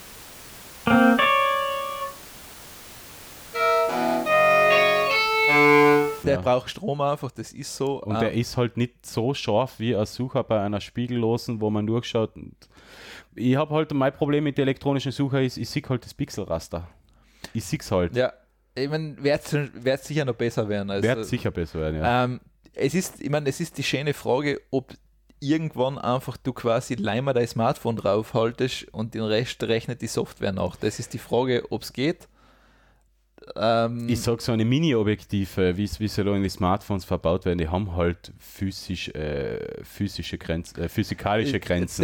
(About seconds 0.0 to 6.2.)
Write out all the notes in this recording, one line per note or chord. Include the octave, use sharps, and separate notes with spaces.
A#3 C4
C#5 D5
A#4 E5
B2 E3 C#4
F#2 C#3 D#5
C#5
A4
D3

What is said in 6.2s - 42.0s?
Der braucht Strom einfach, das ist so. Und der ähm, ist halt nicht so scharf wie ein Sucher bei einer spiegellosen, wo man durchschaut. Ich habe halt mein Problem mit der elektronischen Sucher ist, ich sehe halt das Pixelraster. Ich sehe es halt. Ja, ich meine, wird sicher noch besser werden. Also, wird sicher besser werden, ja. Ähm, es ist, ich meine, es ist die schöne Frage, ob irgendwann einfach du quasi leimer dein Smartphone draufhaltest und den Rest rechnet die Software nach. Das ist die Frage, ob es geht. Ähm, ich sage so eine Mini-Objektive, wie sie da in die Smartphones verbaut werden, die haben halt physisch, äh, physische Grenzen, äh, physikalische Grenzen.